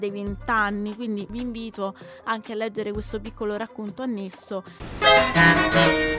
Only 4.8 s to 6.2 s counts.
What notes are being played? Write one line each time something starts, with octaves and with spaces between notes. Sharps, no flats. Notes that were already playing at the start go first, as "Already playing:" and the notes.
G#4 C5 E5
B3
G2 E3 F3
G#2 F4 F#4
A2 E3 F#3
D#4 A#4